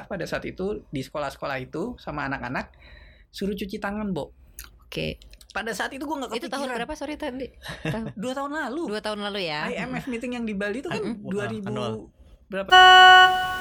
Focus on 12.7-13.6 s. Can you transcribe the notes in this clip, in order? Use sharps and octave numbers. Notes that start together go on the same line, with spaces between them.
F#4 F#6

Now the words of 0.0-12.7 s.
pada saat itu di sekolah-sekolah itu sama anak-anak suruh cuci tangan, Bo. Oke. Pada saat itu gue nggak Itu tahun kepikiran. berapa sorry tadi? Tahun- Dua tahun lalu. Dua tahun lalu ya. IMF meeting yang di Bali itu kan Mm-mm. 2000 Anual. berapa